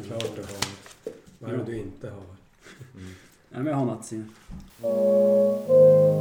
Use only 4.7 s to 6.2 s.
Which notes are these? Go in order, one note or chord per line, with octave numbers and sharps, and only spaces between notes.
A#2 G#3 C#5
G#2 D#3 A#3 C5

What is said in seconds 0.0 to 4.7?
Klart du har. Vad är det du inte har? Nej men jag har nattsyn.